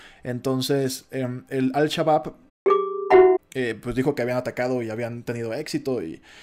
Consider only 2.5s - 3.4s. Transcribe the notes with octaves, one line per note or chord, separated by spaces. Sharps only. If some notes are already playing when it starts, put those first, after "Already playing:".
G4 G#4 D6
E4 F#4 G4 E5 F#5 B5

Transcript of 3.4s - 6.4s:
eh, pues dijo que habían atacado y habían tenido éxito y,